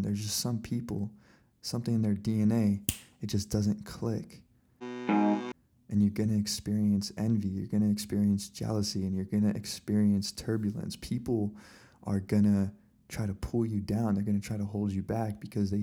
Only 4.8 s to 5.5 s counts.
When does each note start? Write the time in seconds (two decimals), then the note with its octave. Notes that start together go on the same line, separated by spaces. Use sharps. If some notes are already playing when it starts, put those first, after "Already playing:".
Already playing: B2
5.09 G#2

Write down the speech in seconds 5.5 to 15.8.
And you're going to experience envy, you're going to experience jealousy, and you're going to experience turbulence. People are going to try to pull you down, they're going to try to hold you back because they